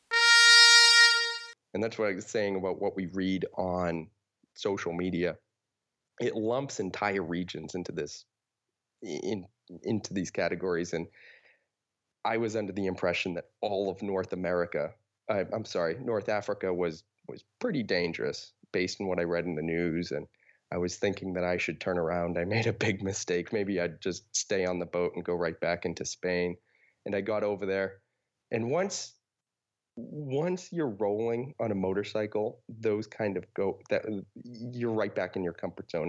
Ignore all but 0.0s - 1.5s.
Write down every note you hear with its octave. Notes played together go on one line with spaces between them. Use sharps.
A#4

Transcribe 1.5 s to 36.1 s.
and that's what I was saying about what we read on social media. It lumps entire regions into this in into these categories, and I was under the impression that all of North America, uh, I'm sorry, North Africa was was pretty dangerous based on what I read in the news, and I was thinking that I should turn around. I made a big mistake. Maybe I'd just stay on the boat and go right back into Spain. And I got over there, and once once you're rolling on a motorcycle, those kind of go that you're right back in your comfort zone.